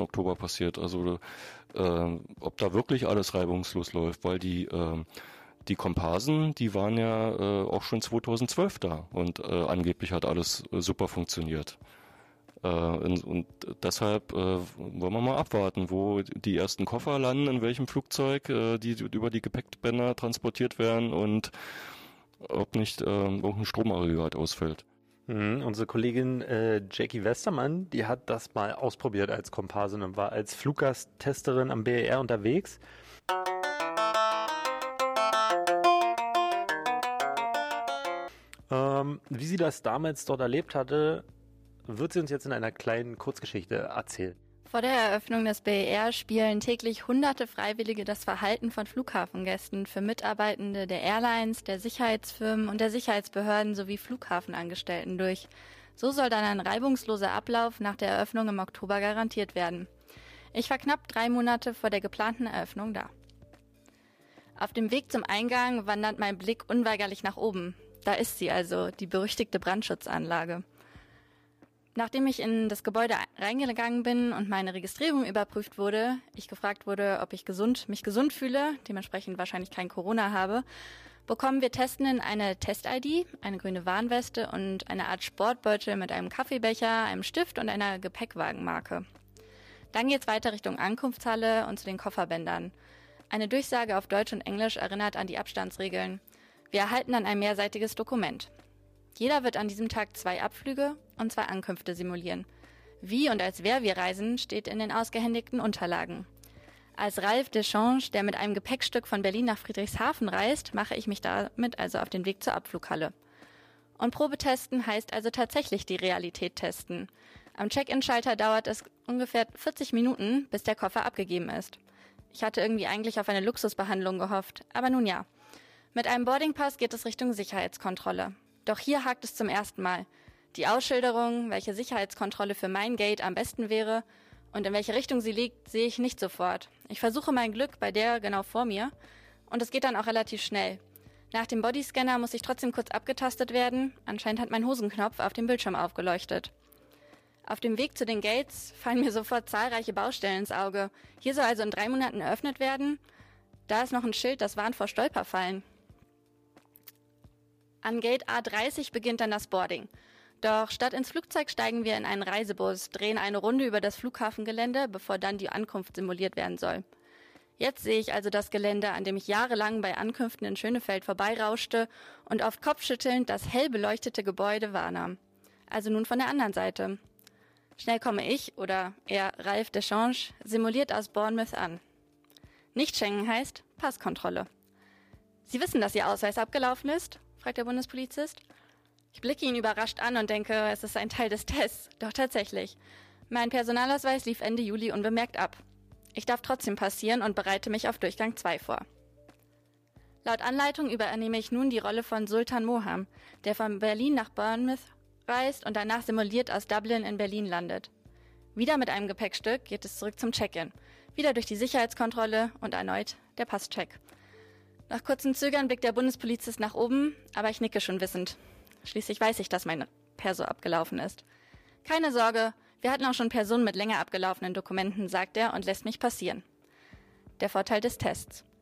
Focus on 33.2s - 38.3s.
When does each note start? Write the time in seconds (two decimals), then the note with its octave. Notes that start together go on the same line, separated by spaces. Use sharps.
33.29 F#3
33.46 F#3
33.63 D4
33.80 E3
33.97 A3
34.14 A3
34.31 E3
34.48 D#4
34.65 C4
34.82 C4
34.99 C4
35.16 A3
35.33 A3
35.50 F3
35.67 F3
35.84 F4
36.01 A#3
36.18 A#3
36.35 F4
36.52 G3
36.69 D#3
36.86 B3
37.03 B3
37.20 C#3
37.37 A#3
37.54 D4
37.71 A#3
37.88 C#4
38.05 F3